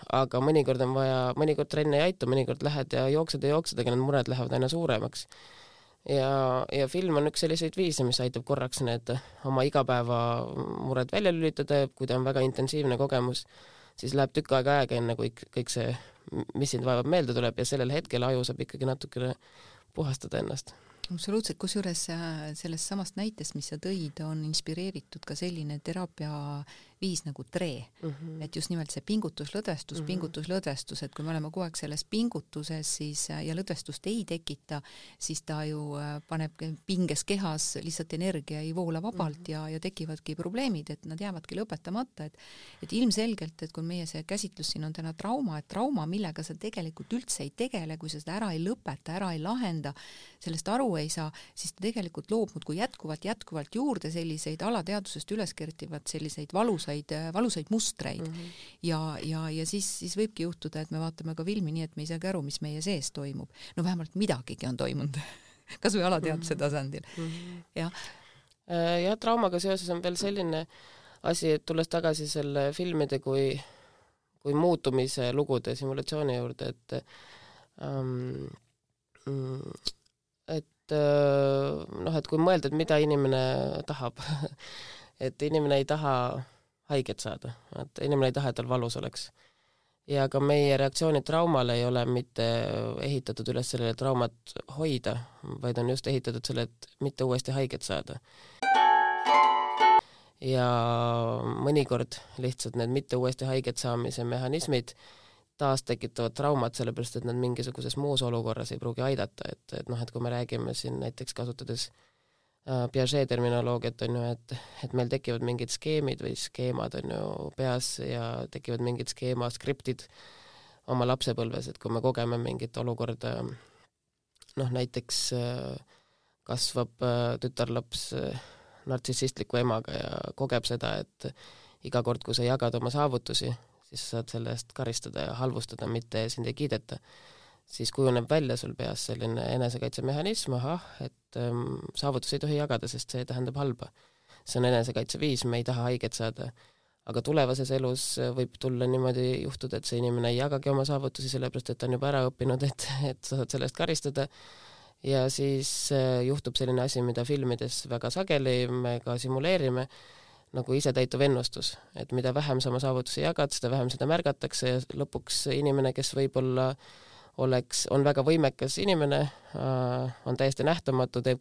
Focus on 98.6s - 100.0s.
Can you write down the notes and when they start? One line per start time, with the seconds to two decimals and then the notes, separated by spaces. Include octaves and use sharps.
98.62 G5
98.74 F#4 A4 D5 G#5
99.25 F#4 A4 D5 B5
99.34 C6
99.43 B5
99.77 F#4 A4 D5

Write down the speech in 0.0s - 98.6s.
aga mõnikord on vaja, mõnikord trenn ei aita, mõnikord lähed ja jooksed ja jooksed, aga need mured lähevad aina suuremaks. ja, ja film on üks selliseid viise, mis aitab korraks need oma igapäevamured välja lülitada, kui ta on väga intensiivne kogemus siis läheb tükk aega aega, enne kui kõik see, mis sind vaevab, meelde tuleb ja sellel hetkel aju saab ikkagi natukene puhastada ennast absoluutselt, kusjuures äh, sellest samast näitest, mis sa tõid, on inspireeritud ka selline teraapia viis nagu tree mm. -hmm. et just nimelt see pingutuslõdvestus mm, -hmm. pingutuslõdvestus, et kui me oleme kogu aeg selles pingutuses, siis äh, ja lõdvestust ei tekita, siis ta ju äh, paneb pinges kehas lihtsalt energia ei voola vabalt mm -hmm. ja, ja tekivadki probleemid, et nad jäävadki lõpetamata, et et ilmselgelt, et kui meie see käsitlus siin on täna trauma, et trauma, millega sa tegelikult üldse ei tegele, kui sa seda ära ei lõpeta, ära ei lahenda, sellest aru ei saa, siis ta tegelikult loob muudkui jätkuvalt, jätkuvalt juurde selliseid alateadvusest üles kertivad selliseid valusaid, valusaid mustreid mm. -hmm. ja, ja, ja siis, siis võibki juhtuda, et me vaatame ka filmi nii, et me ei saagi aru, mis meie sees toimub. no vähemalt midagigi on toimunud kas või alateadvuse -hmm. tasandil mm, -hmm. jah. Jah, traumaga seoses on veel selline asi, et tulles tagasi selle filmide kui kui muutumise lugude simulatsiooni juurde, et ähm, mm, et noh, et kui mõelda, et mida inimene tahab et inimene ei taha haiget saada, et inimene ei taha, et tal valus oleks. ja ka meie reaktsioonid traumale ei ole mitte ehitatud üles sellele traumat hoida, vaid on just ehitatud selle, et mitte uuesti haiget saada.